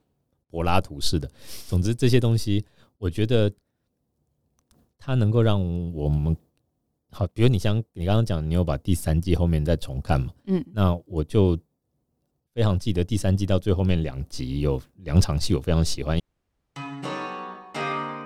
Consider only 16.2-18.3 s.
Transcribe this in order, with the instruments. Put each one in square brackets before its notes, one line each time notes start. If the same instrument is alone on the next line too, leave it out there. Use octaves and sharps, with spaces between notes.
[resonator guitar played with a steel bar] C#3
F#3 G3 B3 D#4 A4 C#5
D3 A#3 C4 G4 D#5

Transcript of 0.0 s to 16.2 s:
柏拉图式的。总之这些东西，我觉得它能够让我们好。比如你像你刚刚讲，你有把第三季后面再重看嘛？嗯，那我就非常记得第三季到最后面两集有两场戏，我非常喜欢。